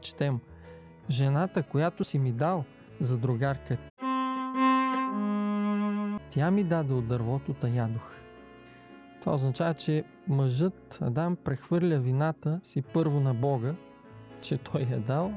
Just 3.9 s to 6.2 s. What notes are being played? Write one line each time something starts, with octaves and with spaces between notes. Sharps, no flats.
C4
C4
G#3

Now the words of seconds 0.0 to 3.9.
четем Жената, която си ми дал за другарка,